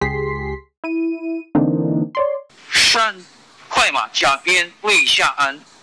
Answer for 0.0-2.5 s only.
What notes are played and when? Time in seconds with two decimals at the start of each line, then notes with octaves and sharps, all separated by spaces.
0.01 C#2 G4 G#4 C6 B6 C7
0.84 E4 D#7
1.55 D3 E3 A#3 C4 D4 D#4
2.15 C#5 D5 C6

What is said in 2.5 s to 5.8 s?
山，快马加鞭未下鞍。